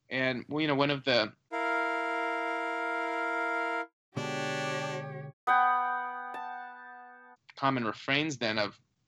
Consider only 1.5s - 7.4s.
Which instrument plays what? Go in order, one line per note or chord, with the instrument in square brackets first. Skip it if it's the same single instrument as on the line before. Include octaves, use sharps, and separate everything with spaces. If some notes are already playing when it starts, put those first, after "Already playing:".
[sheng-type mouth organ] E4 A#4 F5
[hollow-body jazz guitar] B2 D3 G#3 [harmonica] D4 [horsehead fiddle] G4 C#5
[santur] B3 F#5 G5
A5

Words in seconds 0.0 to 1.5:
And you know, one of the